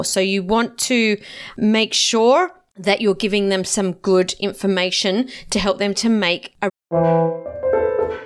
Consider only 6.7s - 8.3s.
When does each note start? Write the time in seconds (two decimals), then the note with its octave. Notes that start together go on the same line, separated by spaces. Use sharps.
6.92 E3 C5
7.46 D5
7.63 C5
7.73 A4
7.80 B4
7.99 A4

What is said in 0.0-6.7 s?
So you want to make sure that you're giving them some good information to help them to make a